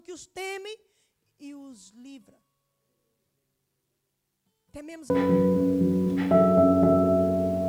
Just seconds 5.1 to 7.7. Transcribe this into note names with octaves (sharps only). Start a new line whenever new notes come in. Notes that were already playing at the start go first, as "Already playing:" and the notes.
Already playing: F#2 B4
F#3
F#2
F#3
F#2
F#3 E5
F#2 E5
F#3 E5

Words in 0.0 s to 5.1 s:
que os teme e os livra. Tememos